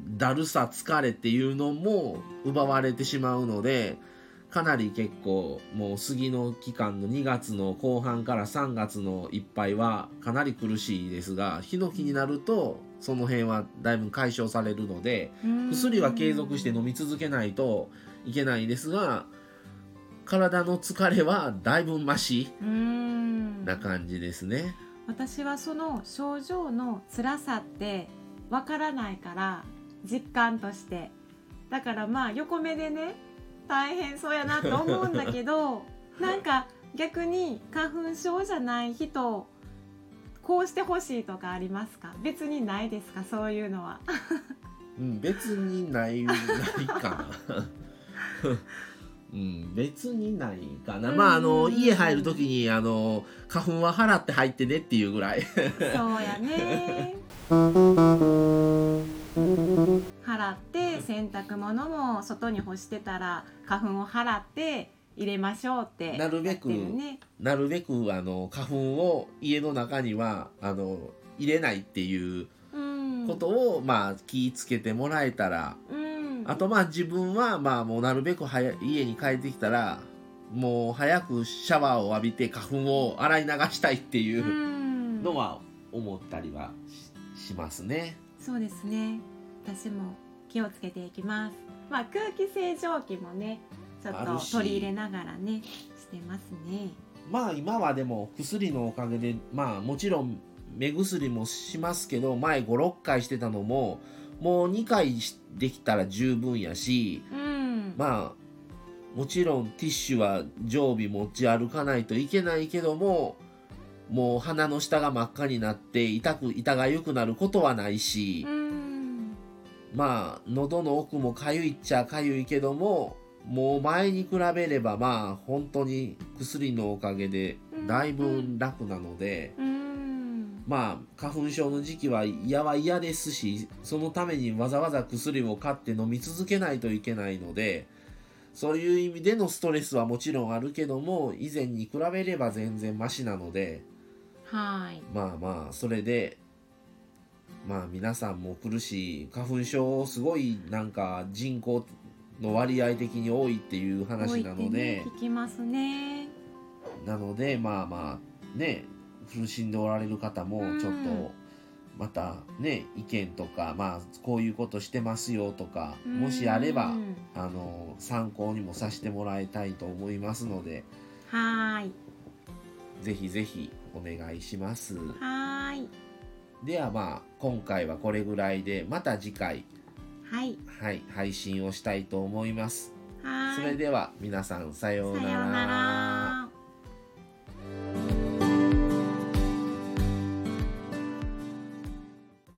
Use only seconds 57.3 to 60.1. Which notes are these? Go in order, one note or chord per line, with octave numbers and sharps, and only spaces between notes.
E3
F#3
E3
D#3
E3
F#3
E3
F#3
E3
F#3